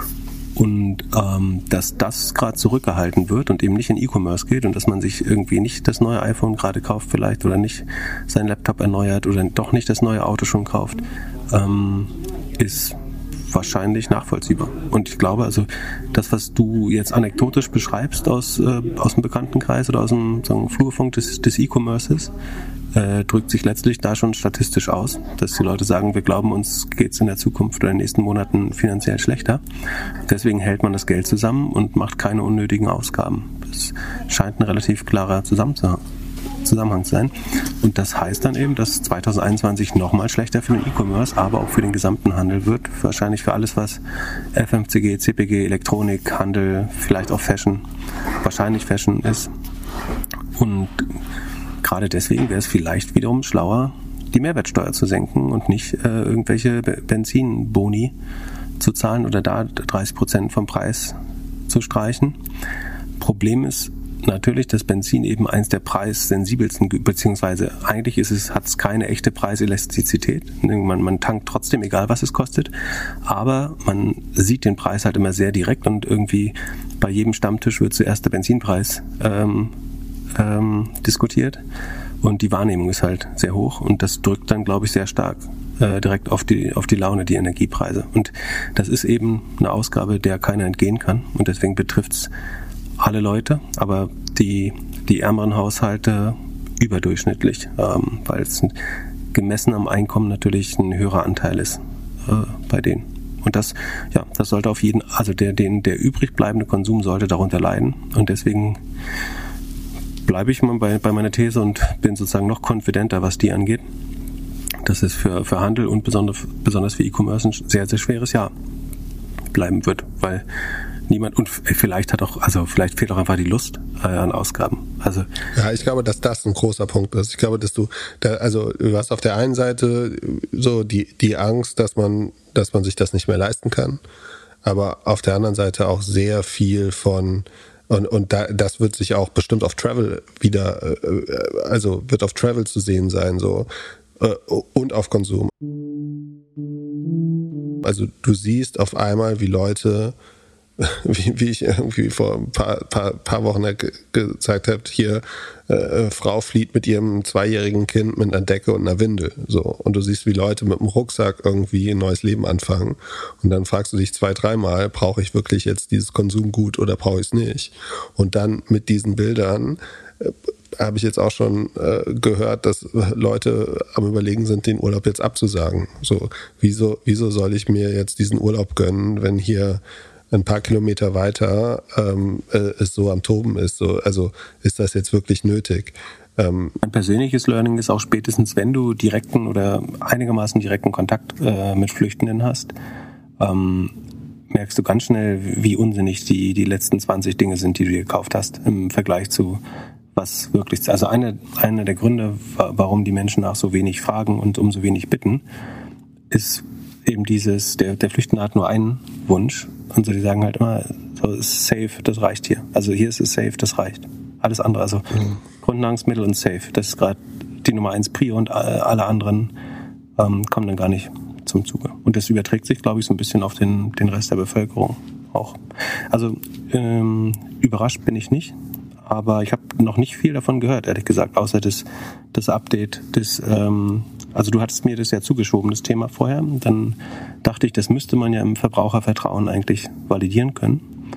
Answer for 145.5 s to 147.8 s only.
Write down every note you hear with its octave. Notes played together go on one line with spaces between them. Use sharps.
D3
D3
E3
D3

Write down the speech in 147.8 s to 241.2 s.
Also du siehst auf einmal, wie Leute wie, wie ich irgendwie vor ein paar, paar, paar Wochen gezeigt habe, hier äh, Frau flieht mit ihrem zweijährigen Kind mit einer Decke und einer Windel. So. Und du siehst, wie Leute mit dem Rucksack irgendwie ein neues Leben anfangen. Und dann fragst du dich zwei, dreimal, brauche ich wirklich jetzt dieses Konsumgut oder brauche ich es nicht? Und dann mit diesen Bildern äh, habe ich jetzt auch schon äh, gehört, dass Leute am überlegen sind, den Urlaub jetzt abzusagen. So, wieso, wieso soll ich mir jetzt diesen Urlaub gönnen, wenn hier ein paar Kilometer weiter ähm, äh, es so am Toben ist. So, also ist das jetzt wirklich nötig? Ähm, Ein persönliches Learning ist auch spätestens, wenn du direkten oder einigermaßen direkten Kontakt äh, mit Flüchtenden hast, ähm, merkst du ganz schnell, wie unsinnig die, die letzten 20 Dinge sind, die du gekauft hast, im Vergleich zu was wirklich, also eine, eine der Gründe, warum die Menschen nach so wenig fragen und um so wenig bitten, ist eben dieses, der, der Flüchtende hat nur einen Wunsch und so, die sagen halt immer, so ist safe, das reicht hier. Also hier ist es safe, das reicht. Alles andere, also mhm. Grundnahrungsmittel und safe, das ist gerade die Nummer eins Prio und alle anderen ähm, kommen dann gar nicht zum Zuge. Und das überträgt sich, glaube ich, so ein bisschen auf den, den Rest der Bevölkerung auch. Also ähm, überrascht bin ich nicht, aber ich habe noch nicht viel davon gehört, ehrlich gesagt, außer das, das Update des ähm, also du hattest mir das ja zugeschoben, das Thema vorher. Dann dachte ich, das müsste man ja im Verbrauchervertrauen eigentlich validieren können.